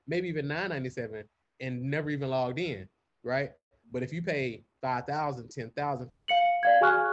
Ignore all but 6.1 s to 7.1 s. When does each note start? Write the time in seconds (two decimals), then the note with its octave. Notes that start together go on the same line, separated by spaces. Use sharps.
6.28 F5 C#7 F#7
6.63 D5 F5 G#6
6.81 F#4 G#4 G#5 C#6 F6 F#6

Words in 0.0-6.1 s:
maybe even 997 and never even logged in, right? But if you pay 5,000, 10,000,